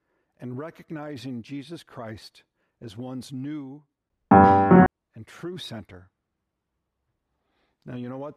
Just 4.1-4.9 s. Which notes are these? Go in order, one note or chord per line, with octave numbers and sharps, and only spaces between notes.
G2
F#3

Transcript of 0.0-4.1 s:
and recognizing Jesus Christ as one's new